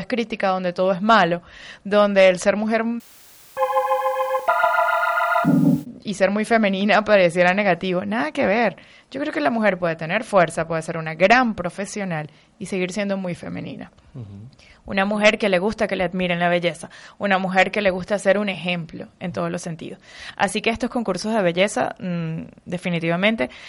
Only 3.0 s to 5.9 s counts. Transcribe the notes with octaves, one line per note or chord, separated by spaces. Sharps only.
C5 G#5 C6
E5 F5 A5 B5 D#6 F6
D#3 F3 G3 B3 C#4 D4